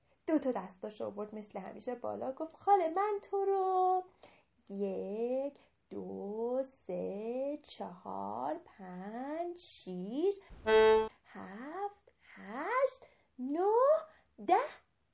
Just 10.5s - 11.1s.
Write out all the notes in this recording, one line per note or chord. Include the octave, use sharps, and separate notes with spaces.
A3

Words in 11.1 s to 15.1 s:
هفت هشت. نه ده.